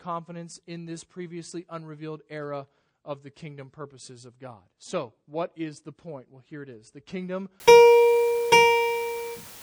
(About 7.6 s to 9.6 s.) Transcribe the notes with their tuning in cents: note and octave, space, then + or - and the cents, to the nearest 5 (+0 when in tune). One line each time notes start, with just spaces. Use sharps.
A#4 +20
A#4 +5